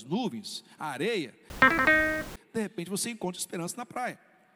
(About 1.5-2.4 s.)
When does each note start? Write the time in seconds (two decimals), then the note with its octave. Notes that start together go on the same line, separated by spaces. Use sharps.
1.62 C4
1.70 E4
1.79 C4
1.87 D#4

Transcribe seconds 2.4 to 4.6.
de repente você encontra esperança na praia.